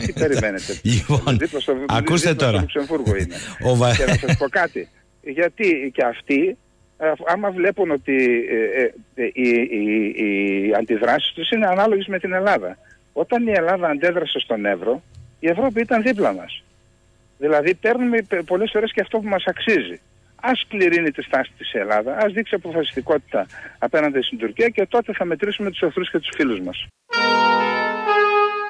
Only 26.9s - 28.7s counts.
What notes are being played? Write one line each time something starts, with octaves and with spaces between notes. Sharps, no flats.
B2 G#3 B3 A#4
A4
G#4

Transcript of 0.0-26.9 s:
Τι περιμένετε; Λοιπόν, Δίπλα στο, ακούστε δίπλα τώρα. Στο Λουξεμβούργο είναι. Ο Βα- Και να σας πω κάτι. Γιατί και αυτοί, ε, άμα βλέπουν ότι ε, ε, ε, οι, οι, οι αντιδράσεις τους είναι ανάλογες με την Ελλάδα. Όταν η Ελλάδα αντέδρασε στον Εύρο, η Ευρώπη ήταν δίπλα μας. Δηλαδή παίρνουμε πολλές φορές και αυτό που μας αξίζει. Ας κληρύνει τη στάση της Ελλάδα, ας δείξει αποφασιστικότητα απέναντι στην Τουρκία και τότε θα μετρήσουμε τους εχθρούς και τους φίλους μας.